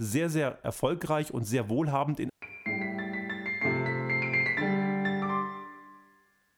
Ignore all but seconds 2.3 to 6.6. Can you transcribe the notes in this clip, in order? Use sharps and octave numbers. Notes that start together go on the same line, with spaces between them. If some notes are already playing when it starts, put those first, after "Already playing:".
D7
A2 G3 C7
B6
A6
B6
A6
C7
C3 F3 A3 C7
B6
C7
D7
C7
B6
D3 G3 A6
A6
D6
C6